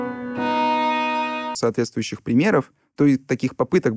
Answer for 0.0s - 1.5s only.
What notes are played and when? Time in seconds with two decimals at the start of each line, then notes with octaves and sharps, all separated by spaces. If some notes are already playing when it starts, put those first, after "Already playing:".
Already playing: B3 C#4
0.37 B3 D#4